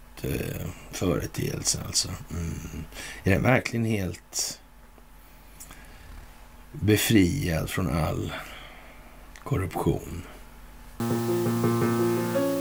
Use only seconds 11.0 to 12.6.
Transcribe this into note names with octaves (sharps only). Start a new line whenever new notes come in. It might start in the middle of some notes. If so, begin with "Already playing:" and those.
Already playing: A#2
A#2
F3
A#2
A#2
A#2
F3
F3
C#4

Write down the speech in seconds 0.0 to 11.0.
eh, företeelse. Alltså. Mm. Är den verkligen helt befriad från all korruption?